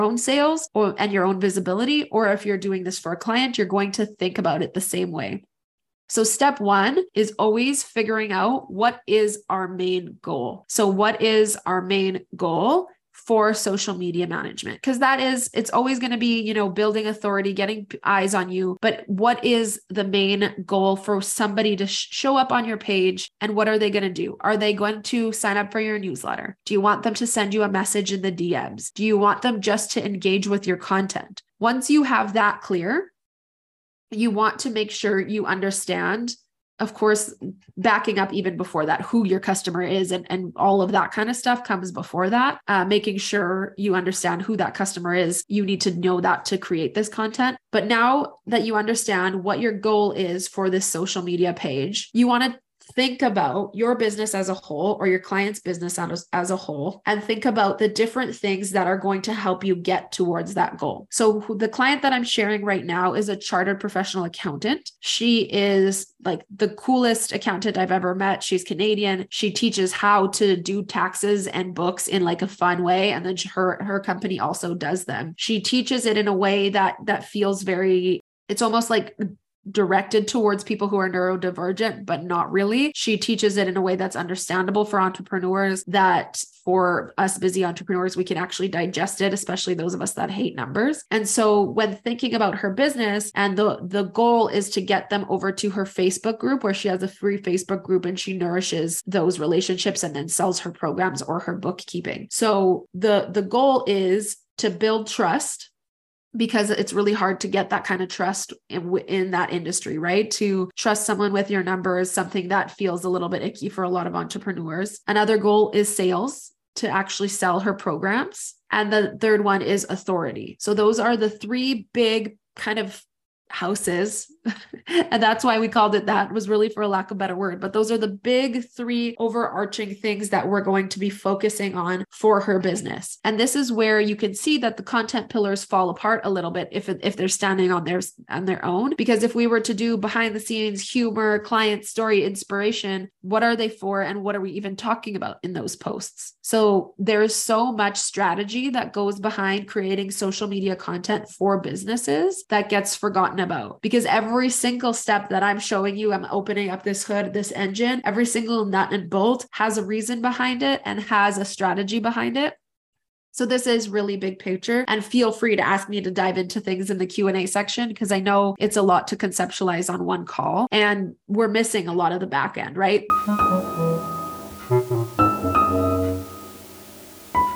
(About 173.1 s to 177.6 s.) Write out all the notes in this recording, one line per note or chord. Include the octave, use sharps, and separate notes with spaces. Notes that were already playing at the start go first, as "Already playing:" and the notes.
Already playing: D#6
G#3
D#6
F#3
E3
B2
B2
A#2
G#2 E6
F#2
D#6
F#2
B5